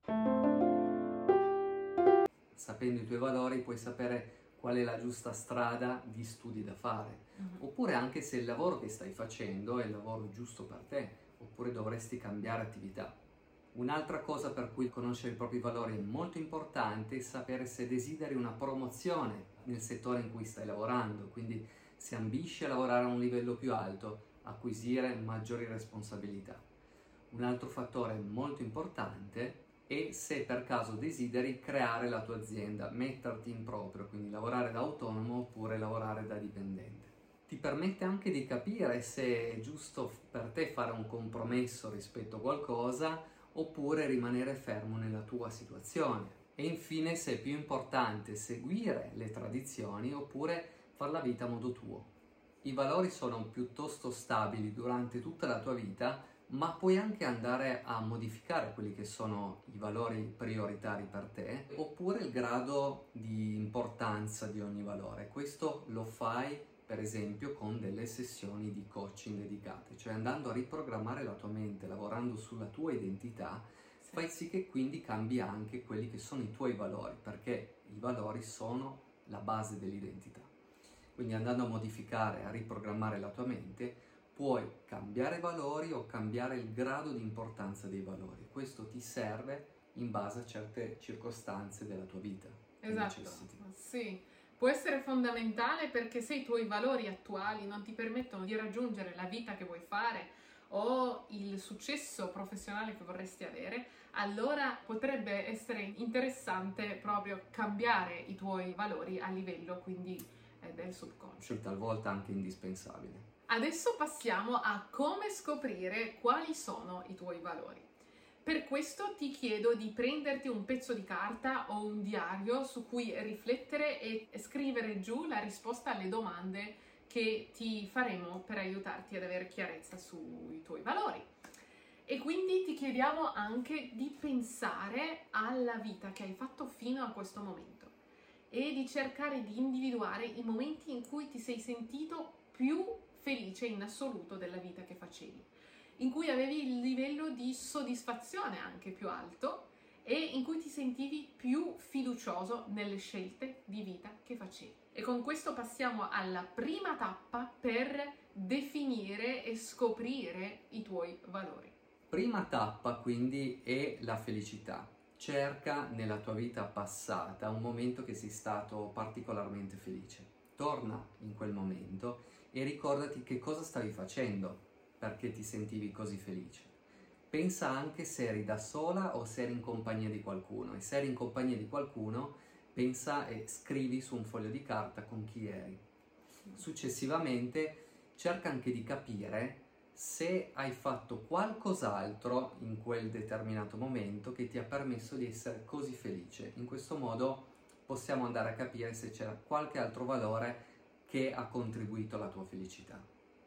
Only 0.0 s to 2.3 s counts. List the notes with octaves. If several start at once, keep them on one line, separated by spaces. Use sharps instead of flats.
A3
C4
D4
F4
G4
F4
G4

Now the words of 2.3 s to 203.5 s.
Sapendo i tuoi valori puoi sapere qual è la giusta strada di studi da fare, mm-hmm. oppure anche se il lavoro che stai facendo è il lavoro giusto per te, oppure dovresti cambiare attività. Un'altra cosa per cui conoscere i propri valori è molto importante è sapere se desideri una promozione nel settore in cui stai lavorando, quindi se ambisci a lavorare a un livello più alto, acquisire maggiori responsabilità. Un altro fattore molto importante e se per caso desideri creare la tua azienda, metterti in proprio, quindi lavorare da autonomo oppure lavorare da dipendente. Ti permette anche di capire se è giusto per te fare un compromesso rispetto a qualcosa oppure rimanere fermo nella tua situazione. E infine se è più importante seguire le tradizioni oppure fare la vita a modo tuo. I valori sono piuttosto stabili durante tutta la tua vita ma puoi anche andare a modificare quelli che sono i valori prioritari per te oppure il grado di importanza di ogni valore. Questo lo fai per esempio con delle sessioni di coaching dedicate, cioè andando a riprogrammare la tua mente, lavorando sulla tua identità, sì. fai sì che quindi cambi anche quelli che sono i tuoi valori, perché i valori sono la base dell'identità. Quindi andando a modificare, a riprogrammare la tua mente, puoi cambiare valori o cambiare il grado di importanza dei valori. Questo ti serve in base a certe circostanze della tua vita. Esatto, sì. Può essere fondamentale perché se i tuoi valori attuali non ti permettono di raggiungere la vita che vuoi fare o il successo professionale che vorresti avere, allora potrebbe essere interessante proprio cambiare i tuoi valori a livello quindi eh, del subconscio. Sì, talvolta anche indispensabile. Adesso passiamo a come scoprire quali sono i tuoi valori. Per questo ti chiedo di prenderti un pezzo di carta o un diario su cui riflettere e scrivere giù la risposta alle domande che ti faremo per aiutarti ad avere chiarezza sui tuoi valori. E quindi ti chiediamo anche di pensare alla vita che hai fatto fino a questo momento e di cercare di individuare i momenti in cui ti sei sentito più felice in assoluto della vita che facevi, in cui avevi il livello di soddisfazione anche più alto e in cui ti sentivi più fiducioso nelle scelte di vita che facevi. E con questo passiamo alla prima tappa per definire e scoprire i tuoi valori. Prima tappa quindi è la felicità. Cerca nella tua vita passata un momento che sei stato particolarmente felice. Torna in quel momento e ricordati che cosa stavi facendo perché ti sentivi così felice. Pensa anche se eri da sola o se eri in compagnia di qualcuno e se eri in compagnia di qualcuno pensa e scrivi su un foglio di carta con chi eri. Successivamente cerca anche di capire se hai fatto qualcos'altro in quel determinato momento che ti ha permesso di essere così felice. In questo modo possiamo andare a capire se c'era qualche altro valore che ha contribuito alla tua felicità.